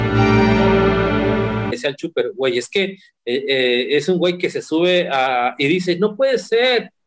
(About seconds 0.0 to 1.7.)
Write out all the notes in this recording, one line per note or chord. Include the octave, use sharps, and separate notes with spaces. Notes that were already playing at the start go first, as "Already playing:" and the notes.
Already playing: A#1 A2 G3 D4
G5 A#5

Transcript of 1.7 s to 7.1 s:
decía al Chuper, güey, es que eh, eh, es un güey que se sube a, y dice, no puede ser,